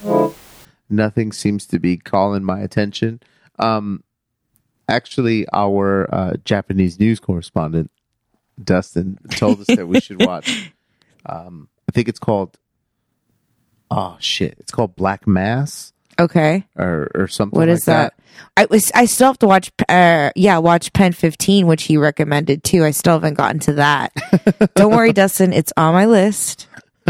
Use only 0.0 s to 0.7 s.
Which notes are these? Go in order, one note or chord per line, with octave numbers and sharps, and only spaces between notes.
D3 F3 G#3 E4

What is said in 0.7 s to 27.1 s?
nothing seems to be calling my attention. Um, actually, our uh, Japanese news correspondent Dustin told us that we should watch. Um, I think it's called. Oh shit! It's called Black Mass Okay. or or something. What like is that? I was I still have to watch uh yeah, watch Pen 15 which he recommended too. I still haven't gotten to that. Don't worry Dustin, it's on my list.